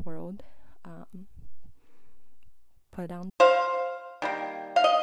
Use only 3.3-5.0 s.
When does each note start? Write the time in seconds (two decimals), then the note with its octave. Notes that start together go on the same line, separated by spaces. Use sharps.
3.40 C5 F5
4.22 D#3 G3 A#3
4.76 F5
4.84 D#5